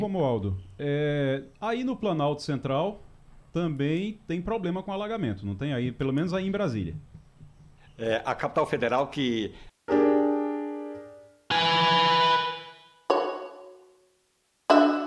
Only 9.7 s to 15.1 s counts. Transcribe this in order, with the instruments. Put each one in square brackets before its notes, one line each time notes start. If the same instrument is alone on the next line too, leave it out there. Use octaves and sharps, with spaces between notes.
[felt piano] D4 G4 G#4 A#4
[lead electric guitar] B4 G#5
[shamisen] F#4 C#5
D4 F#4 E5